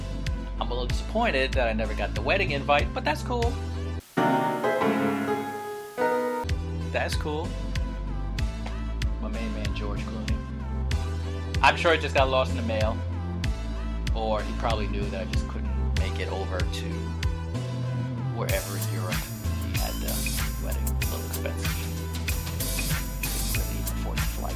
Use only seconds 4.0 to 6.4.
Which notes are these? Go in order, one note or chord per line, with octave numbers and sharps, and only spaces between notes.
C3 D#3 F#3 A#3 D4
G#4 C5 E5
G#2 C#3 A3
G#4
B3 D#4 A#4